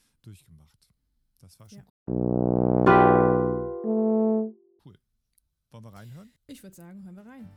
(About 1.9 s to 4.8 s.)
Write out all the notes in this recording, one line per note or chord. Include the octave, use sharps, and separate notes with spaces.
B1
F4 G4 B4
A3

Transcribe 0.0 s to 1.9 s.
durchgemacht. Das war schon Ja.